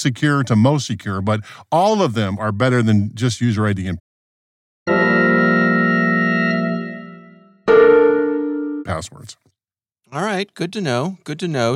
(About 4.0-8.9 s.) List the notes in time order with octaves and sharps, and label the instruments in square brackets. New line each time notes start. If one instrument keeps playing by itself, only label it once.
[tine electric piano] F3 G3 A#3 [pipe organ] E5 F6 A#6
[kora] D4 A4 A#4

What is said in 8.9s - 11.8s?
passwords. All right, good to know. Good to know.